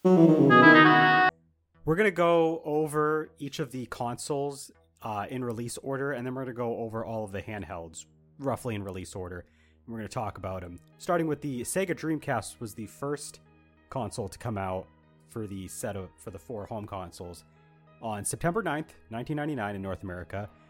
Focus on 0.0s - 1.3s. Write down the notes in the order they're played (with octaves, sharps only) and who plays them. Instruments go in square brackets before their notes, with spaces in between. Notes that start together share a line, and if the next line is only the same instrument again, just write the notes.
[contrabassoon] F#3
E3
D#3
C#3
[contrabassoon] B2 [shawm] G#4
[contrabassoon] D#3 [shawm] E4
[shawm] D#4
F#4